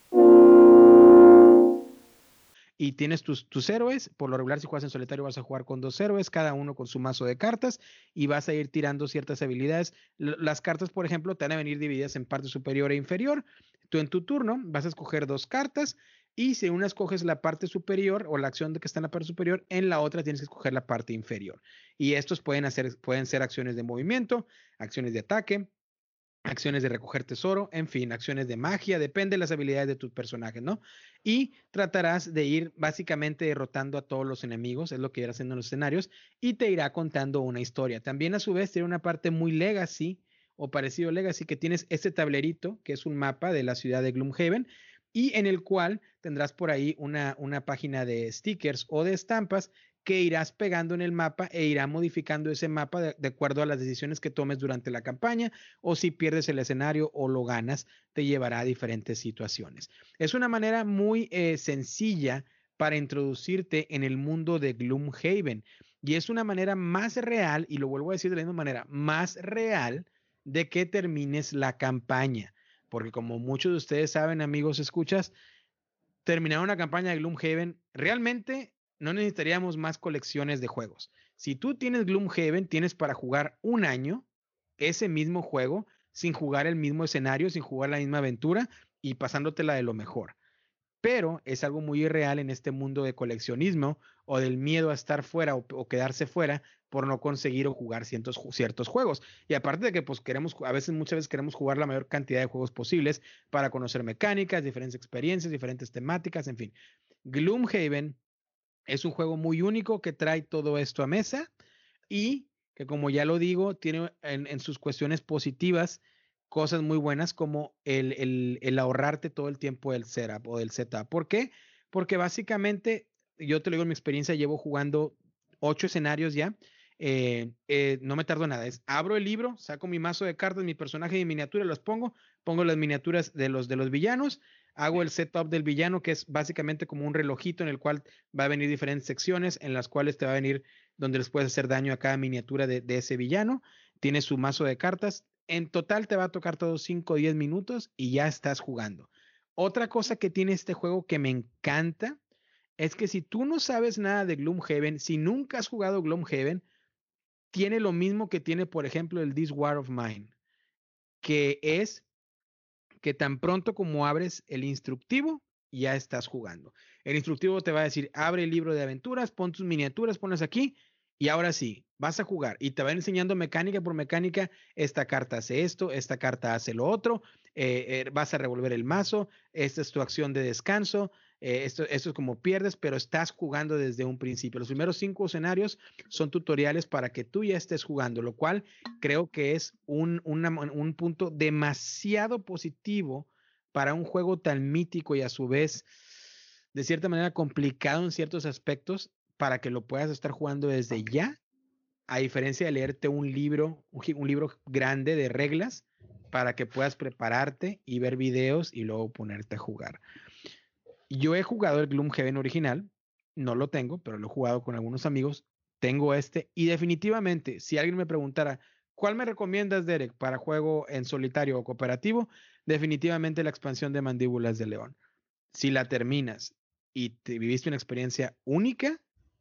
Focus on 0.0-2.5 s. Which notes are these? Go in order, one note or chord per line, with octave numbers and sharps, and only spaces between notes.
A#3 C4 D4 F4